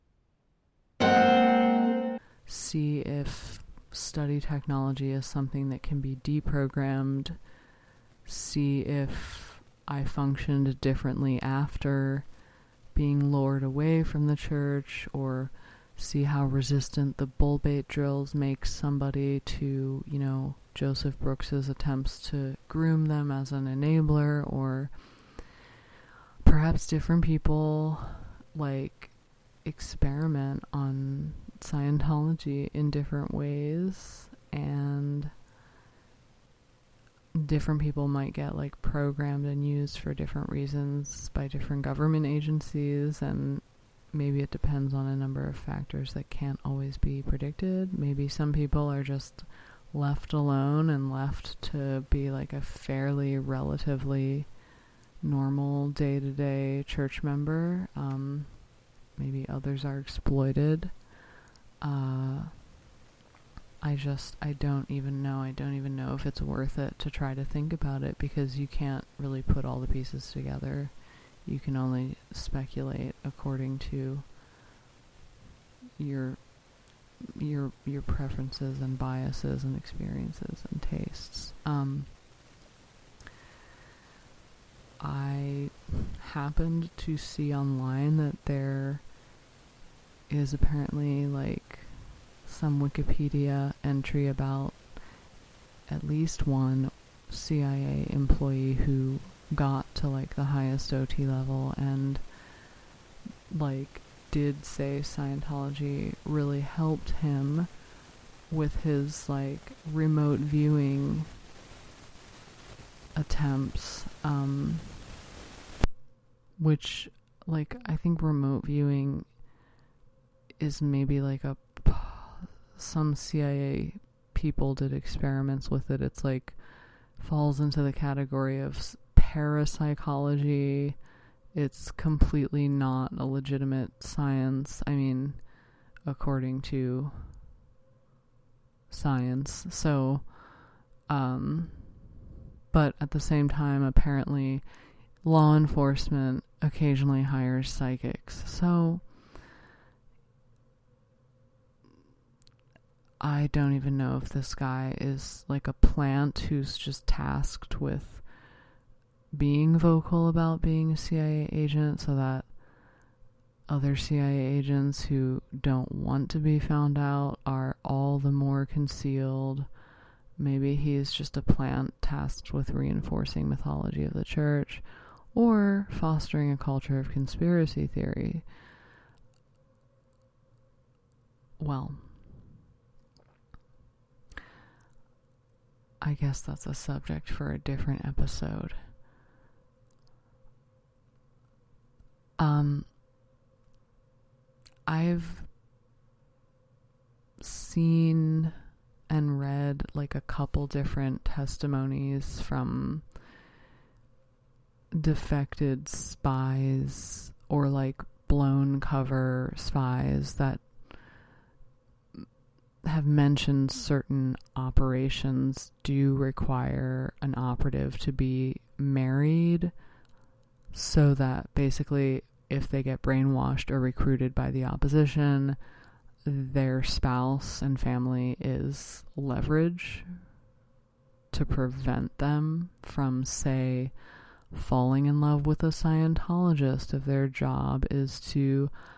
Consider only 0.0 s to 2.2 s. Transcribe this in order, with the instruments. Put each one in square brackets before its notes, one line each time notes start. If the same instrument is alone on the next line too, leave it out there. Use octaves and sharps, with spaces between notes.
[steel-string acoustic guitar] G#3 A#3 C4 F#5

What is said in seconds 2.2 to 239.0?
see if study technology is something that can be deprogrammed, see if I functioned differently after being lured away from the church, or see how resistant the bull bait drills make somebody to, you know, Joseph Brooks's attempts to groom them as an enabler, or perhaps different people like experiment on Scientology in different ways and different people might get like programmed and used for different reasons by different government agencies and maybe it depends on a number of factors that can't always be predicted. Maybe some people are just left alone and left to be like a fairly relatively normal day to day church member. Um, maybe others are exploited. Uh, I just, I don't even know. I don't even know if it's worth it to try to think about it because you can't really put all the pieces together. You can only speculate according to your your your preferences and biases and experiences and tastes. Um, I happened to see online that there is apparently like some Wikipedia entry about at least one CIA employee who got to like the highest OT level and like did say Scientology really helped him with his like remote viewing attempts um which like I think remote viewing is maybe like a some CIA people did experiments with it. It's like falls into the category of parapsychology. It's completely not a legitimate science. I mean, according to science. So, um, but at the same time, apparently, law enforcement occasionally hires psychics. So, I don't even know if this guy is like a plant who's just tasked with being vocal about being a CIA agent so that other CIA agents who don't want to be found out are all the more concealed. Maybe he is just a plant tasked with reinforcing mythology of the church or fostering a culture of conspiracy theory. Well, I guess that's a subject for a different episode. Um, I've seen and read like a couple different testimonies from defected spies or like blown cover spies that have mentioned certain operations do require an operative to be married so that basically if they get brainwashed or recruited by the opposition their spouse and family is leverage to prevent them from say falling in love with a Scientologist if their job is to